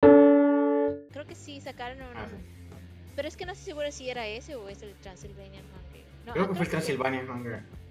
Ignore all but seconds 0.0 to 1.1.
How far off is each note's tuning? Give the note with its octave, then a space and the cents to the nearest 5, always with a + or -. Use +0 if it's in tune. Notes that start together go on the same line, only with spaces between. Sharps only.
D4 -45 A4 +0